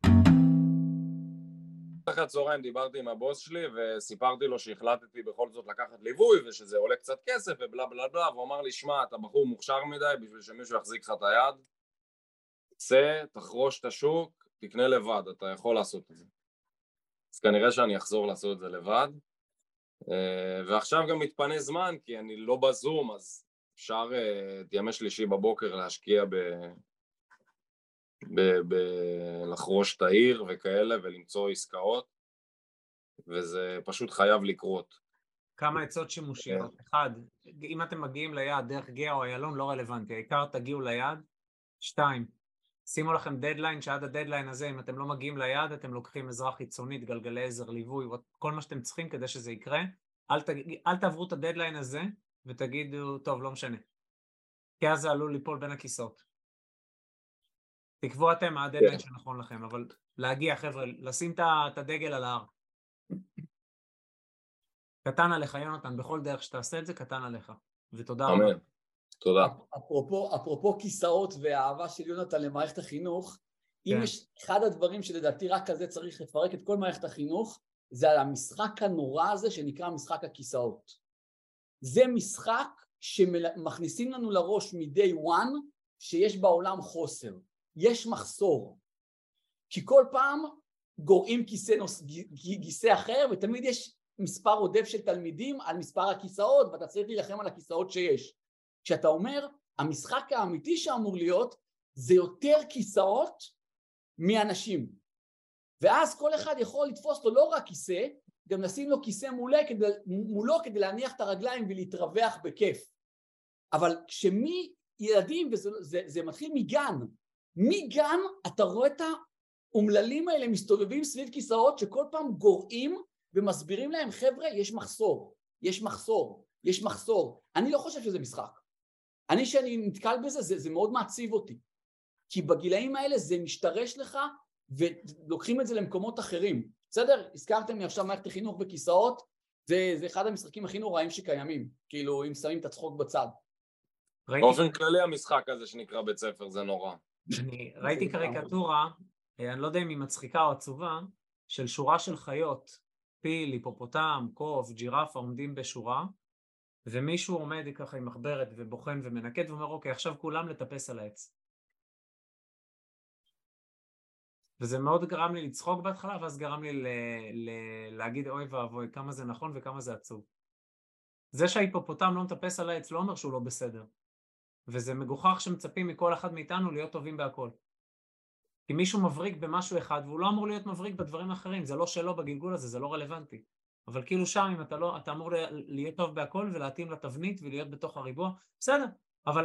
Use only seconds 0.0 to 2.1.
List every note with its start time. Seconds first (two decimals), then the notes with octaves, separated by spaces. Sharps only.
0.04 F#2 A#3
0.25 E3 C4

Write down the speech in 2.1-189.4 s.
אחרי הצהריים דיברתי עם הבוס שלי וסיפרתי לו שהחלטתי בכל זאת לקחת ליווי ושזה עולה קצת כסף ובלה בלה בלה והוא אמר לי שמע אתה בחור מוכשר מדי בשביל שמישהו יחזיק לך את היד צא, תחרוש את השוק, תקנה לבד, אתה יכול לעשות את זה אז כנראה שאני אחזור לעשות את זה לבד. אה, ועכשיו גם מתפנה זמן, כי אני לא בזום, אז אפשר אה, את ימי שלישי בבוקר להשקיע ב... ב... ב... לחרוש את העיר וכאלה ולמצוא עסקאות, וזה פשוט חייב לקרות. כמה עצות שימושיות. כן. אחד, אם אתם מגיעים ליעד דרך גאה או איילון לא רלוונטי, העיקר תגיעו ליעד. שתיים, שימו לכם דדליין, שעד הדדליין הזה, אם אתם לא מגיעים ליעד, אתם לוקחים עזרה חיצונית, גלגלי עזר, ליווי, כל מה שאתם צריכים כדי שזה יקרה. אל, ת, אל תעברו את הדדליין הזה ותגידו, טוב, לא משנה. כי אז זה עלול ליפול בין הכיסאות. תקבעו אתם מה הדדליין yeah. כן. שנכון לכם, אבל להגיע, חבר'ה, לשים את הדגל על ההר. קטן עליך, יונתן, בכל דרך שתעשה את זה, קטן עליך. ותודה רבה. תודה. אפרופו, אפרופו כיסאות והאהבה של יונתן למערכת החינוך, כן. אם יש אחד הדברים שלדעתי רק כזה צריך לפרק את כל מערכת החינוך, זה על המשחק הנורא הזה שנקרא משחק הכיסאות. זה משחק שמכניסים לנו לראש מ-day one שיש בעולם חוסר, יש מחסור. כי כל פעם גורעים כיסא, נוס... כיסא אחר ותמיד יש מספר עודף של תלמידים על מספר הכיסאות ואתה צריך להילחם על הכיסאות שיש. כשאתה אומר, המשחק האמיתי שאמור להיות זה יותר כיסאות מאנשים. ואז כל אחד יכול לתפוס לו לא רק כיסא, גם לשים לו כיסא מולו כדי, מולו כדי להניח את הרגליים ולהתרווח בכיף. אבל כשמי ילדים, וזה זה, זה מתחיל מגן, מגן אתה רואה את האומללים האלה מסתובבים סביב כיסאות שכל פעם גורעים ומסבירים להם חבר'ה יש מחסור, יש מחסור, יש מחסור. אני לא חושב שזה משחק. אני שאני נתקל בזה זה, זה מאוד מעציב אותי. כי בגילאים האלה זה משתרש לך ולוקחים את זה למקומות אחרים. בסדר? הזכרתם לי עכשיו מערכת החינוך בכיסאות זה, זה אחד המשחקים הכי נוראים שקיימים. כאילו אם שמים את הצחוק בצד. ראיתי, באופן כללי המשחק הזה שנקרא בית ספר זה נורא. אני ראיתי קריקטורה, אה, אני לא יודע אם היא מצחיקה או עצובה, של שורה של חיות, פיל, היפופוטם, קוף, ג'ירפה עומדים בשורה, ומישהו עומד ככה עם מחברת ובוחן ומנקד ואומר אוקיי עכשיו כולם לטפס על העץ. וזה מאוד גרם לי לצחוק בהתחלה ואז גרם לי ל- ל- להגיד אוי ואבוי כמה זה נכון וכמה זה עצוב. זה שההיפופוטם לא מטפס על העץ לא אומר שהוא לא בסדר. וזה מגוחך שמצפים מכל אחד מאיתנו להיות טובים בהכל. כי מישהו מבריק במשהו אחד והוא לא אמור להיות מבריק בדברים אחרים, זה לא שלו בגלגול הזה, זה לא רלוונטי. אבל כאילו שם אם אתה לא, אתה אמור להיות טוב בהכל ולהתאים לתבנית ולהיות בתוך הריבוע, בסדר, אבל